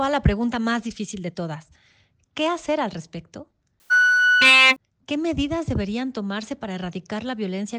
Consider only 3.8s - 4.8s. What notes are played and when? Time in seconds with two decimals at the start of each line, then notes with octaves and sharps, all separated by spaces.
3.90 F#6
4.42 C4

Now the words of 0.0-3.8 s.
va la pregunta más difícil de todas. ¿Qué hacer al respecto?